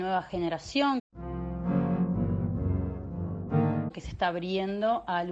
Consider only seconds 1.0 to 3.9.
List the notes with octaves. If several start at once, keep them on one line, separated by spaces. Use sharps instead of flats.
C2 F3
F#1 C#3 F3 F#3 A#3
G1 A#2 E3
C#2 F#2
G1 F2
G#2 D3 D#3 A3 A#3